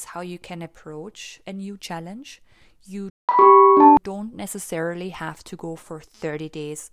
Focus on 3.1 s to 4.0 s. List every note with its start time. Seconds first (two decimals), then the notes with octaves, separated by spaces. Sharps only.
3.29 B5
3.39 G4 C#6
3.77 D4 A5